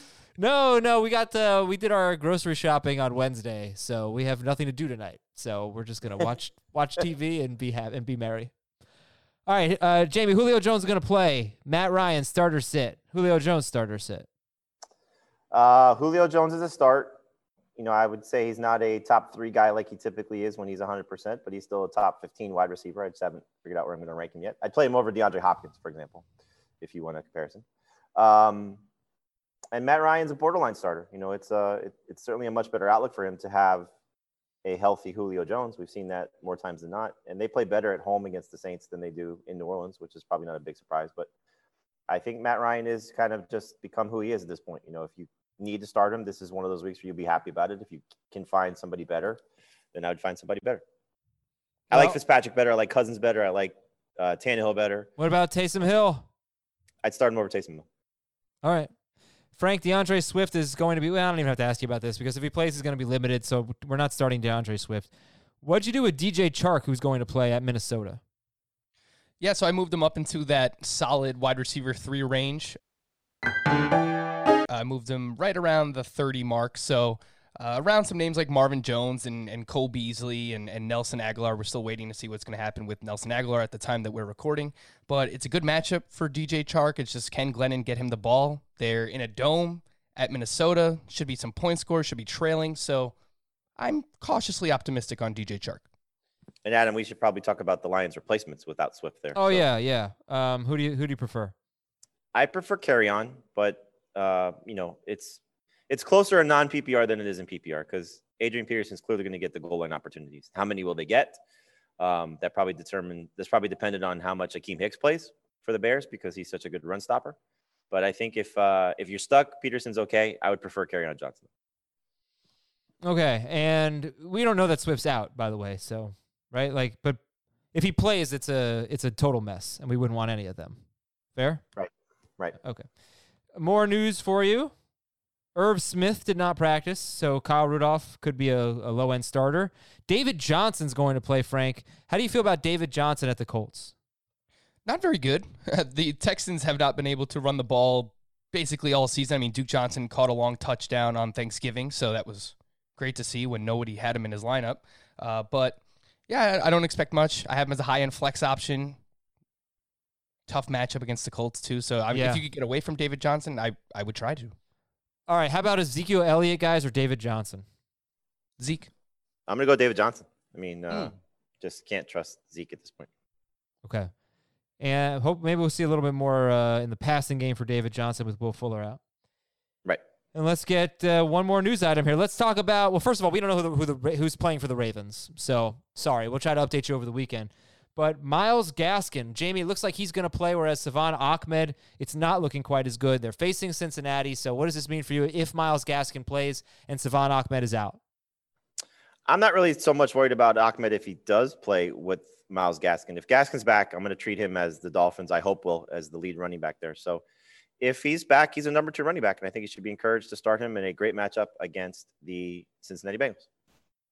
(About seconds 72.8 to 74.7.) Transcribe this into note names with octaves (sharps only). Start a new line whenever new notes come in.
G6 B6
D#2 D3
E3 D5 G5
C#4 D#4 G#4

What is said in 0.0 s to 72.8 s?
No, no, we got uh we did our grocery shopping on Wednesday, so we have nothing to do tonight. So we're just gonna watch watch TV and be ha- and be merry. All right, uh, Jamey, Julio Jones is gonna play. Matt Ryan starter sit. Julio Jones starter sit. Uh, Julio Jones is a start. You know, I would say he's not a top three guy like he typically is when he's 100%, but he's still a top 15 wide receiver. I just haven't figured out where I'm going to rank him yet. I'd play him over DeAndre Hopkins, for example, if you want a comparison. Um, and Matt Ryan's a borderline starter. You know, it's, uh, it, it's certainly a much better outlook for him to have a healthy Julio Jones. We've seen that more times than not. And they play better at home against the Saints than they do in New Orleans, which is probably not a big surprise. But I think Matt Ryan is kind of just become who he is at this point. You know, if you need to start him, this is one of those weeks where you'll be happy about it. If you can find somebody better, then I would find somebody better. I like Fitzpatrick better. I like Cousins better. I like uh, Tannehill better. What about Taysom Hill? I'd start him over Taysom. Hill. All right. Frank D'Andre Swift is going to be. Well, I don't even have to ask you about this because if he plays, he's going to be limited. So we're not starting D'Andre Swift. What'd you do with DJ Chark, who's going to play at Minnesota? Yeah, so I moved him up into that solid wide receiver three range.